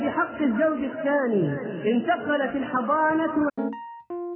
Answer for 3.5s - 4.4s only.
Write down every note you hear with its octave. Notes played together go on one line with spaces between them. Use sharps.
A3 C4 C#4 A#4
A#5
F4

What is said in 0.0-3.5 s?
بحق الزوج الثاني. انتقلت الحضانة